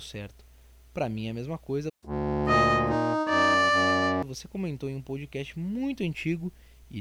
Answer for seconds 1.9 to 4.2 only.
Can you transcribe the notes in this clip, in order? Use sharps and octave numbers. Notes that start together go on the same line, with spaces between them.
D2
A#2 D#5
D#4
F#2 D5
F#2